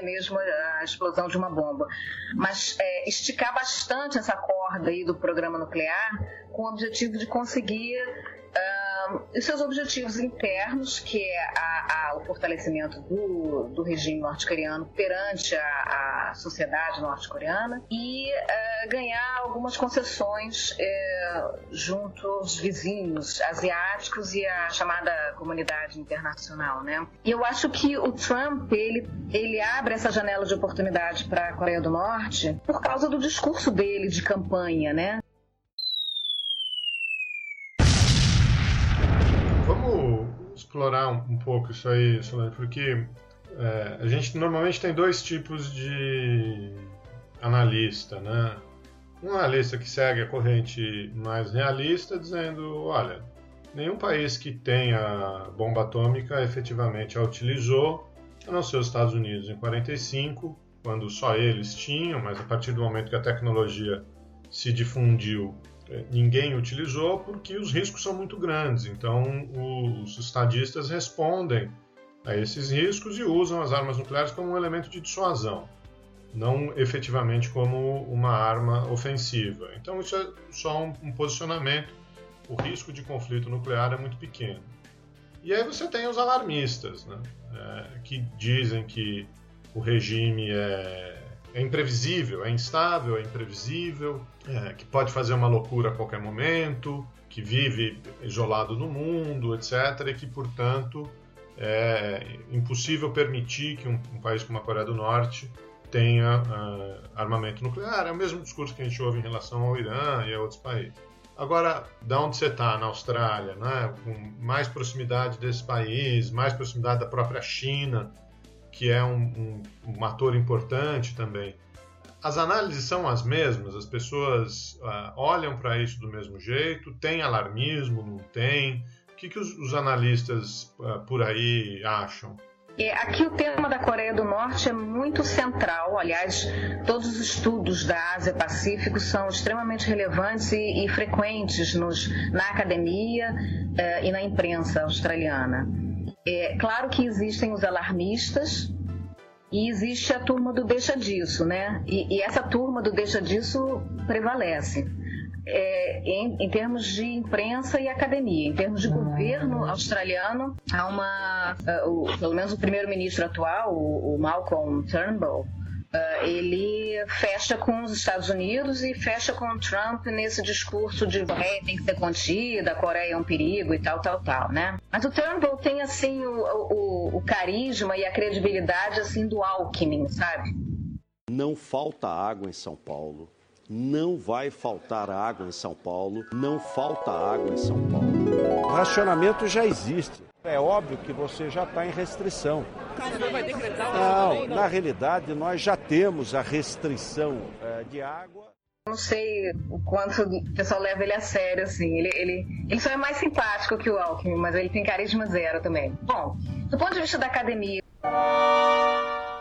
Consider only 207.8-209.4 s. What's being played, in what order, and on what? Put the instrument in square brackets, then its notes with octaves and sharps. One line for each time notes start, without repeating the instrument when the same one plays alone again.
[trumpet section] B3 A#4 [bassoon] D4 [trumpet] D5 [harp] F#5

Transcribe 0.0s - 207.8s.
mesmo a explosão de uma bomba. Mas é, esticar bastante essa corda aí do programa nuclear com o objetivo de conseguir uh, seus objetivos internos, que é a, a, o fortalecimento do, do regime norte-coreano perante a, a sociedade norte-coreana e uh, ganhar algumas concessões uh, junto aos vizinhos asiáticos e a chamada comunidade internacional, né? E eu acho que o Trump ele, ele abre essa janela de oportunidade para a Coreia do Norte por causa do discurso dele de campanha, né? Vamos explorar um, um pouco isso aí, Solane, porque é, a gente normalmente tem dois tipos de analista, né? Um analista que segue a corrente mais realista, dizendo, olha, nenhum país que tenha bomba atômica efetivamente a utilizou, a não ser os Estados Unidos em 45, quando só eles tinham, mas a partir do momento que a tecnologia se difundiu, ninguém utilizou porque os riscos são muito grandes. Então, os estadistas respondem a esses riscos e usam as armas nucleares como um elemento de dissuasão, não efetivamente como uma arma ofensiva. Então, isso é só um, um posicionamento. O risco de conflito nuclear é muito pequeno. E aí você tem os alarmistas, né, é, que dizem que o regime é é imprevisível, é instável, é imprevisível, é, que pode fazer uma loucura a qualquer momento, que vive isolado no mundo, etc., e que, portanto, é impossível permitir que um, um país como a Coreia do Norte tenha uh, armamento nuclear. É o mesmo discurso que a gente ouve em relação ao Irã e a outros países. Agora, da onde você está, na Austrália, né, com mais proximidade desse país, mais proximidade da própria China, que é um, um, um ator importante também. As análises são as mesmas, as pessoas uh, olham para isso do mesmo jeito, tem alarmismo, não tem? O que, que os, os analistas uh, por aí acham? É, aqui o tema da Coreia do Norte é muito central. Aliás, todos os estudos da Ásia-Pacífico são extremamente relevantes e, e frequentes nos, na academia uh, e na imprensa australiana. É claro que existem os alarmistas e existe a turma do deixa disso, né? E, e essa turma do deixa disso prevalece. É, em, em, termos de imprensa e academia. Em termos de governo australiano, há uma. Uh, o, pelo menos o primeiro-ministro atual, o, o Malcolm Turnbull, Uh, ele fecha com os Estados Unidos e fecha com o Trump nesse discurso de Coreia tem que ser contida, a Coreia é um perigo e tal, tal, tal, né? Mas o Turnbull tem, assim, o, o, o carisma e a credibilidade, assim, do Alckmin, sabe? Não falta água em São Paulo. Não vai faltar água em São Paulo. Não falta água em São Paulo. O racionamento já existe. É óbvio que você já está em restrição. Não, na realidade nós já temos a restrição é, de água. Não sei o quanto o pessoal leva ele a sério, assim. Ele, ele, ele só é mais simpático que o Alckmin, mas ele tem carisma zero também. Bom, do ponto de vista da academia